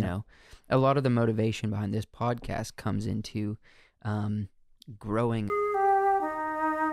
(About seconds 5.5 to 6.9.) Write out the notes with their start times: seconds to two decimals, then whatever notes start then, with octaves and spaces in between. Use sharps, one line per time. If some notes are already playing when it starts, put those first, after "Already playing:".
Already playing: G#4
5.74 G4
6.21 D#4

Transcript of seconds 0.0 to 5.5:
Yeah. know, a lot of the motivation behind this podcast comes into um, growing